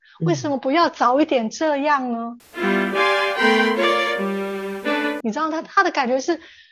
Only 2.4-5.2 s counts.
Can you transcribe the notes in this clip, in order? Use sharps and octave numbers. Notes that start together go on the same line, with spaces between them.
G3 B3 E4 F4
G4 D5 F5 G#5 C6
A3 B3 A#4 G5 B5 C6
F4 A#4 C#5 D5
G3
A3 C#4 D4 B4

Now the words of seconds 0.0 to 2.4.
为什么不要早一点这样呢？